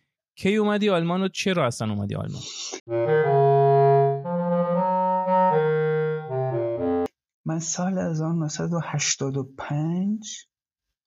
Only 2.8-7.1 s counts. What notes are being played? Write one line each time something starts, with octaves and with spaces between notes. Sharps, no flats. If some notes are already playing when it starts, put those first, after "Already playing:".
A#2
D#3
C#3
F3
F3
F3
F3
F#3
F#3
D#3
C3
A#2
F2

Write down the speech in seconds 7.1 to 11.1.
من سال 1985